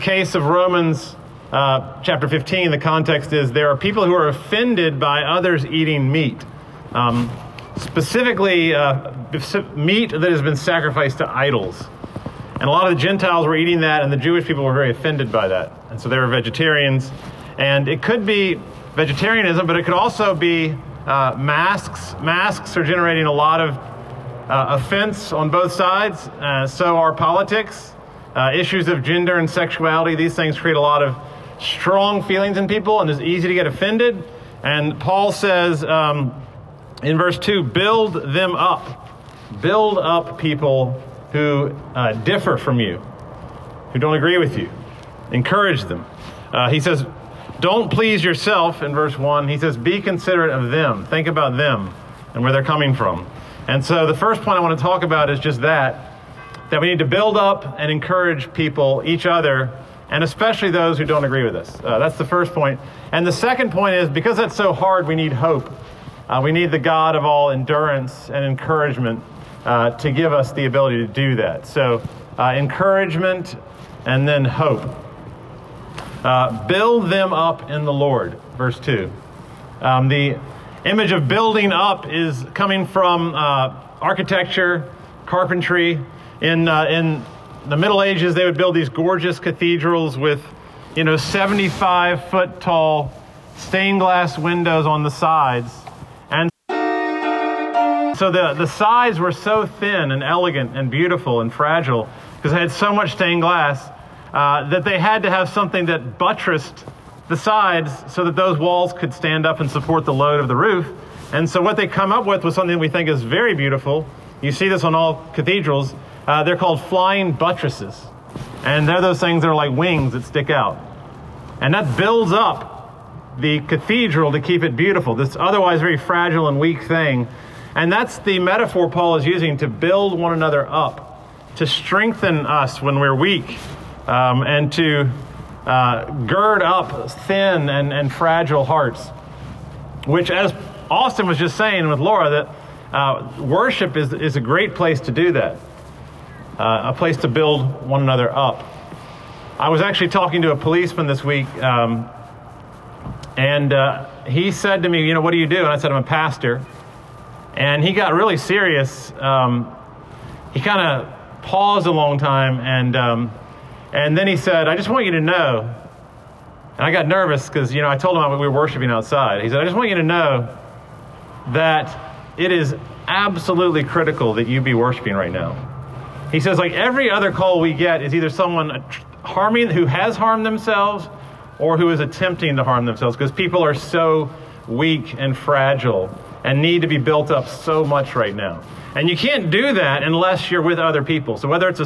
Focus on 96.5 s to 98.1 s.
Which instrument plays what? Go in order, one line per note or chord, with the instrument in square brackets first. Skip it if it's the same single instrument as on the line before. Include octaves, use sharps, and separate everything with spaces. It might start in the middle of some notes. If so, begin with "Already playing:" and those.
[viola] D#4 [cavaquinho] F#4 A4 D5 F5
[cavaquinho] F#4 A4 D5 F5
[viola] D4 [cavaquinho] D5 F5 A#5